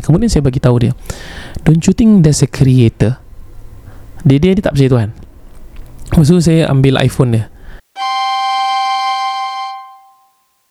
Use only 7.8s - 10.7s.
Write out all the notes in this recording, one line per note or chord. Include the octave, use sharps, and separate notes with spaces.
G5 C6